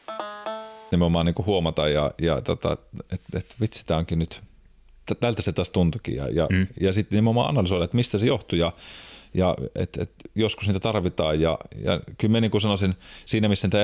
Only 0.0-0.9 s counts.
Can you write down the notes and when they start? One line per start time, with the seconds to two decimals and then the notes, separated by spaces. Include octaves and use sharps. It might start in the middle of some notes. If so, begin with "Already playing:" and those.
0.08 A3
0.20 G#3
0.46 A3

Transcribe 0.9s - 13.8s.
nimenomaan niin huomata, ja, ja tota, että et, vitsi, tämä onkin nyt, tältä se taas tuntukin, ja, ja, mm. ja sitten nimenomaan analysoida, että mistä se johtuu, ja, ja et, et joskus niitä tarvitaan, ja, ja kyllä me niin kuin sanoisin, siinä missä niitä